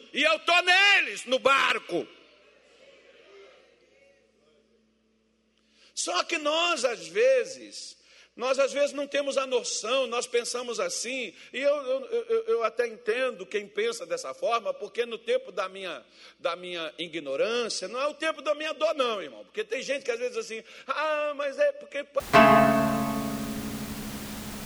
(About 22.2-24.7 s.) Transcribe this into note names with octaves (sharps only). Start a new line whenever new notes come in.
C#3 G#3 A3 A4